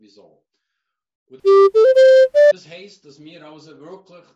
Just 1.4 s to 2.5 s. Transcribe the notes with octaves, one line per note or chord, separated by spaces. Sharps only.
G4
A4
C5
C5
D5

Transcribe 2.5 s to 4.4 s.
das heisst, dass wir also wirklich